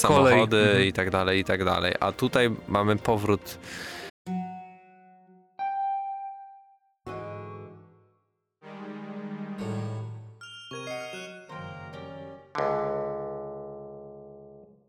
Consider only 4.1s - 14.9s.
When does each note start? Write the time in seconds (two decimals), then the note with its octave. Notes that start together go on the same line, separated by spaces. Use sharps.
4.26 F#3
5.59 G5
7.07 G#2 D3 E3 F#4 D#5 C#6
8.61 D#3 G3 G#3
9.59 A2 F#3
10.41 F6 F7
10.71 C3 A#4 C#6 G#6 D#7
10.87 D#5 F#5 C7 C#7
11.01 F6
11.13 F#3 F#6 E7
11.49 F#1 D#3 F#3 A#3 A#4 C5 G5 A#5
11.93 G3 C#4 G4 A#4
12.55 C#2 D3